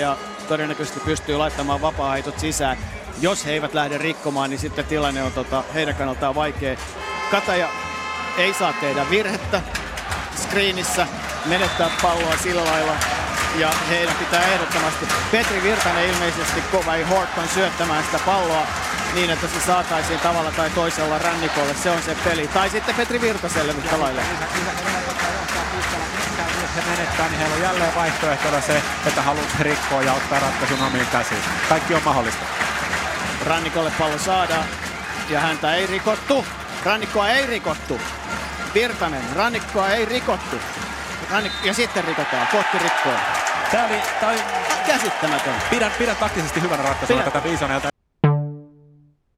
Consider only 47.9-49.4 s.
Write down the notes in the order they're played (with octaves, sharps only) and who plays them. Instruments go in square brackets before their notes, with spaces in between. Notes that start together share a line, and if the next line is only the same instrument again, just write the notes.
[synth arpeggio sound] D3